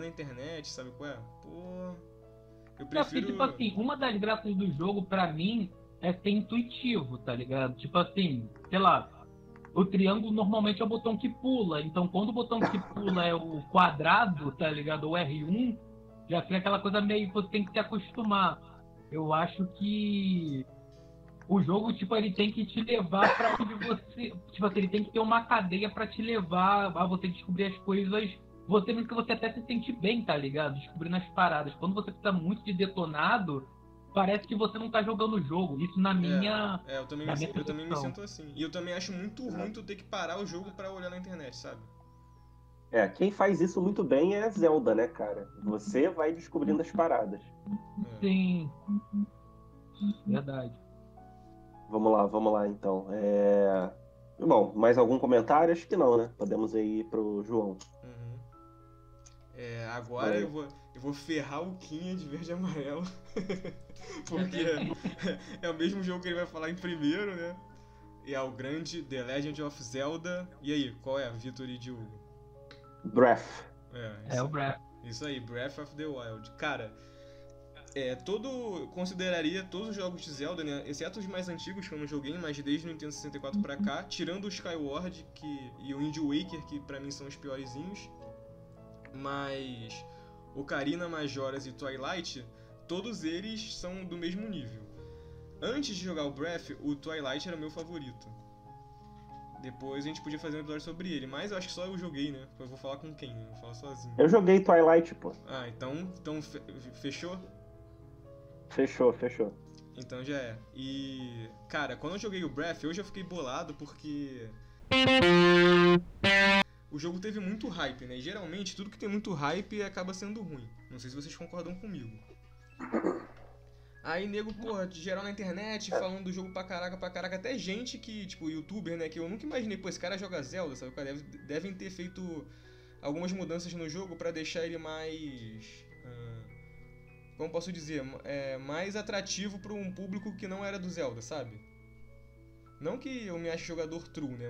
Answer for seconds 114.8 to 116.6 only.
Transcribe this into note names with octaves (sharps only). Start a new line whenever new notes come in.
C4
C4
F3
G3